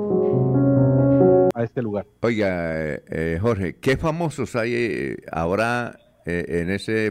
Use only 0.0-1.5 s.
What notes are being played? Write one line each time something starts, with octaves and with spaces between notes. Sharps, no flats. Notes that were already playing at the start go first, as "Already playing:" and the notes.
Already playing: G#3
F#3
C3
C#4
C3
C#4
F#3